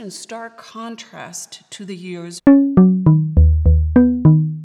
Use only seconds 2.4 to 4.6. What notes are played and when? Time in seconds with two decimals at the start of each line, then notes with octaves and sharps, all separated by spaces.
2.47 C#4
2.77 F#3
3.06 D#3
3.37 D#2
3.66 D#2
3.96 B3
4.25 D#3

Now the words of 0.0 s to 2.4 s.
in stark contrast to the years